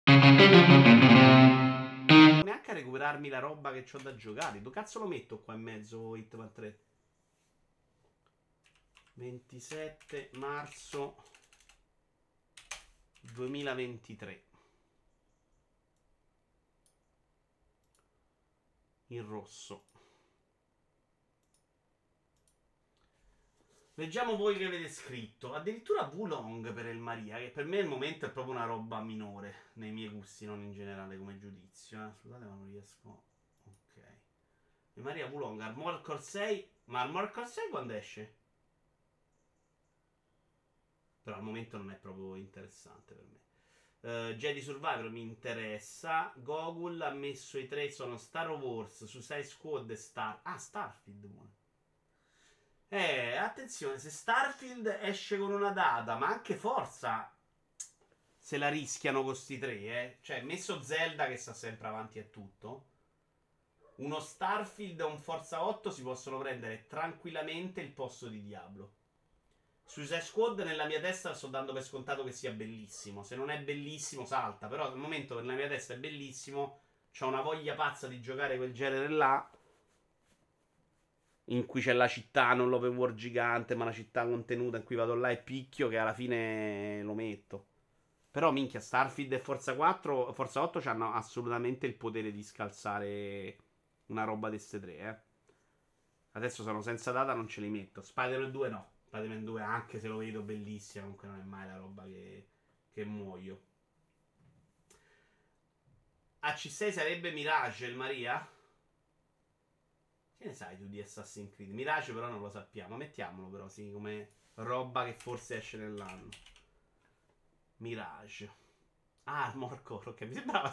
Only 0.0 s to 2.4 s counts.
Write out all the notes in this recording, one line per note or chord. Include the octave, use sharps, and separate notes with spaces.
C#3
C#3
G3
F3
C#3
A#2
C3
A#2
C3
D#3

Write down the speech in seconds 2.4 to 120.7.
neanche a recuperarmi la roba che ho da giocare. Dove cazzo lo metto qua in mezzo Hitman 3? 27 marzo 2023. In rosso. Leggiamo voi che avete scritto. Addirittura Wulong per il Maria, che per me al momento è proprio una roba minore nei miei gusti, non in generale come giudizio. Eh. Scusate, ma non riesco. Ok. Il Maria Wulong, Armor Core 6. Ma Armor Core 6 quando esce? Però al momento non è proprio interessante per me. Uh, Jedi Survivor mi interessa. Gogul ha messo i tre: sono Star Wars, Suicide Squad e Star. Ah, Starfield. Buono. Eh, attenzione, se Starfield esce con una data, ma anche Forza se la rischiano questi tre, eh. Cioè, messo Zelda che sta sempre avanti a tutto. Uno Starfield e un Forza 8 si possono prendere tranquillamente il posto di Diablo. Suicide Squad nella mia testa sto dando per scontato che sia bellissimo. Se non è bellissimo salta, però al momento nella mia testa è bellissimo. Ho una voglia pazza di giocare quel genere là in cui c'è la città, non l'open world gigante, ma la città contenuta in cui vado là e picchio che alla fine lo metto. Però, minchia, Starfield e Forza 4, Forza 8 hanno assolutamente il potere di scalzare una roba di queste tre, eh. Adesso sono senza data, non ce li metto. Spider-Man 2 no. Spider-Man 2, anche se lo vedo bellissima, comunque non è mai la roba che, che muoio. AC6 sarebbe Mirage, il Maria? Che ne sai tu di Assassin's Creed? Mirage però non lo sappiamo. Mettiamolo però, sì, come roba che forse esce nell'anno. Mirage. Ah, Morcore, ok. Mi sembrava